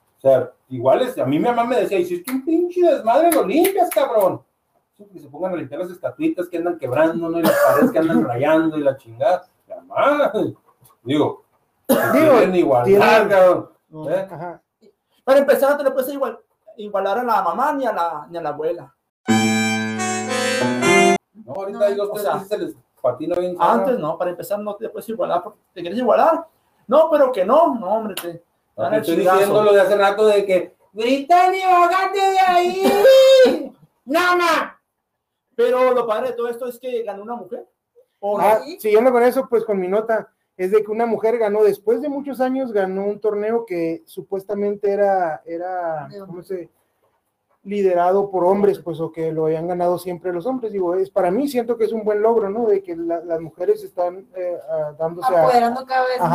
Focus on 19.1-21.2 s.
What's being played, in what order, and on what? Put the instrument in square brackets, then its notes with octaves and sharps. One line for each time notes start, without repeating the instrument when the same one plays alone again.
[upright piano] A2 [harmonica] G5
[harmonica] F#4
B3 C4
[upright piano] B2
[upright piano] F3 G3 [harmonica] F4 F5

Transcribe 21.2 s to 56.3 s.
No, ahorita No, dos, o sea, se les patina bien. Antes no, para empezar no te puedes igualar porque te quieres igualar. No, pero que no, no, hombre, te dan el estoy chingazo. diciendo lo de hace rato de que Britannia, bájate de ahí. ¡Nana! Pero lo padre de todo esto es que ganó una mujer. Ah, siguiendo con eso, pues con mi nota, es de que una mujer ganó, después de muchos años, ganó un torneo que supuestamente era, era, ¿cómo se? Liderado por hombres, pues, o que lo hayan ganado siempre los hombres. Digo, es para mí siento que es un buen logro, ¿no? De que la- las mujeres están eh, ah, dándose a, Apoderando cada vez Ajá.